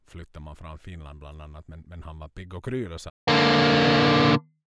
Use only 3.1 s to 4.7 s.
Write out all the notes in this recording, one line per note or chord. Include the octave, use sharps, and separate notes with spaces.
D3 A#3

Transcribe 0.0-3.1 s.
flyttar man från Finland bland annat men, men han var pigg och kry och så